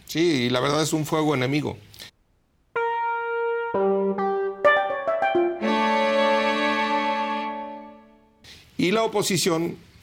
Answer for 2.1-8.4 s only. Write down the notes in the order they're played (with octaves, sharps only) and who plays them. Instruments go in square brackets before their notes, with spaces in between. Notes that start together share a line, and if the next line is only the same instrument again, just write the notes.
[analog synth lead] A#4
G3
G4
[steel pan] D5
G5
C#5
E5
G5
F4
[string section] A3 D4 C#5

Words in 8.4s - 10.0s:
Y la oposición